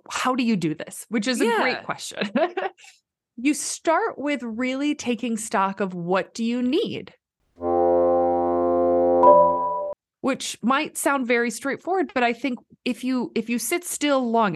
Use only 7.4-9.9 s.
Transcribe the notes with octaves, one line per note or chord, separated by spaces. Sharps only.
F2
D5 B5